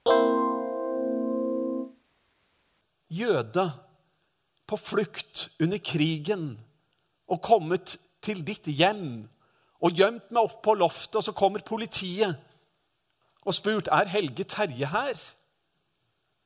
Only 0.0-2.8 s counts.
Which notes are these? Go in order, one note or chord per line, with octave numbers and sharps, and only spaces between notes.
A#3 C4 E4 C5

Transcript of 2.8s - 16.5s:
jøde på flukt under krigen og kommet til ditt hjem og gjemt meg opp på loftet, og så kommer politiet og spurt er Helge Terje her.